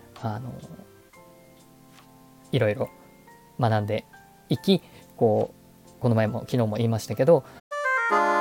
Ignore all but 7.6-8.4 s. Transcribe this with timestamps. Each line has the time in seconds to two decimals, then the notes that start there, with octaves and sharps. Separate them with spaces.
7.72 D5
7.85 C5
7.97 A#4
8.10 G#3 D4 F4 G#4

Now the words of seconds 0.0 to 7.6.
あのいろいろ学んでいきこうこの前も昨日も言いましたけど